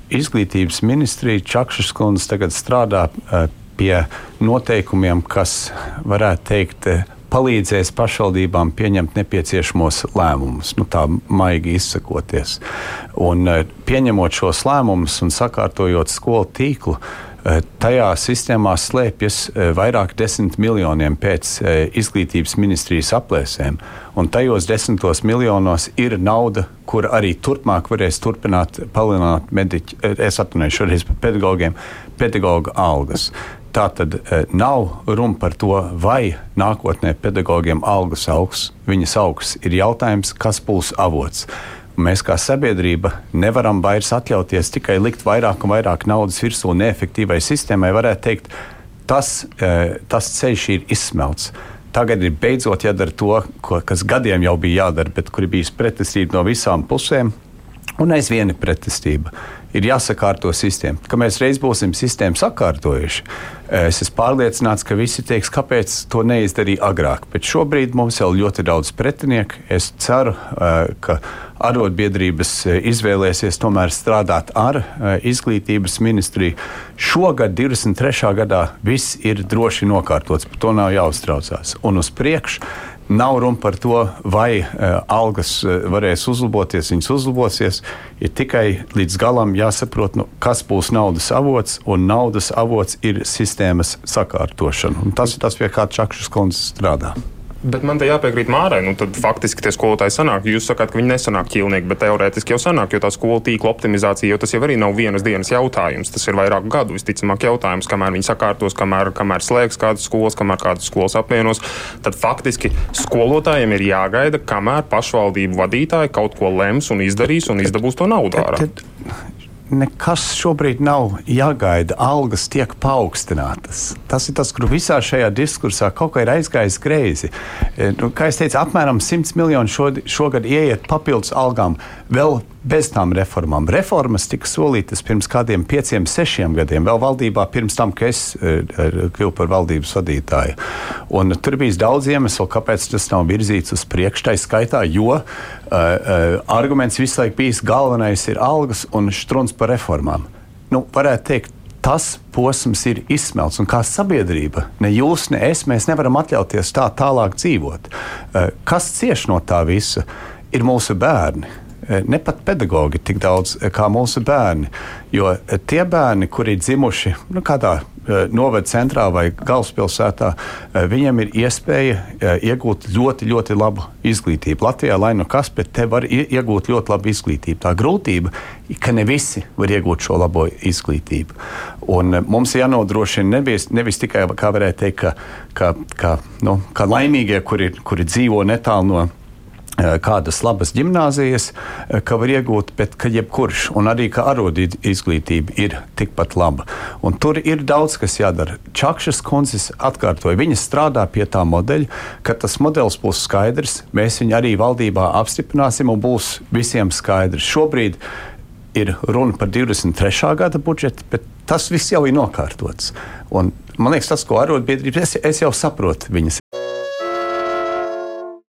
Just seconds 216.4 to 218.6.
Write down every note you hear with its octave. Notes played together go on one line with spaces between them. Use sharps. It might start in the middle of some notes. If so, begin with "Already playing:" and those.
B2 C#5
A3 F4 E5